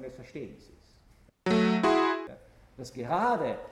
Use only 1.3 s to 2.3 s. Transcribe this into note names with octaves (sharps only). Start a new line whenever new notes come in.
F#3 A3
E4 F#4 G#4 C6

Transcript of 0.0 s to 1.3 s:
des Verstehens ist